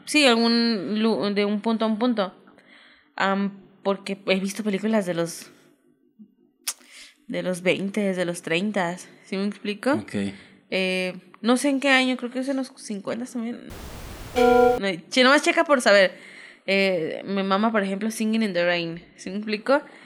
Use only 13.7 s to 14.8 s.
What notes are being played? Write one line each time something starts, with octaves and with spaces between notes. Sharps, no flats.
B3 A#4 F#5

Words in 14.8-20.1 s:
No, nomás checa por saber. Eh, mi mamá, por ejemplo, Singing in the Rain. ¿Sí me explico?